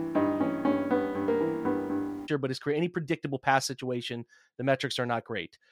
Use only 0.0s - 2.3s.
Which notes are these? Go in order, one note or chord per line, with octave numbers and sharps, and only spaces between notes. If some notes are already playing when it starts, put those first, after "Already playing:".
Already playing: G2 E3
G2 D#4
E3 C#4
G2 C#4
G2 B3
G2
A#3
E3
G2 B3
G2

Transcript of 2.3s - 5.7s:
year but his career any predictable pass situation the metrics are not great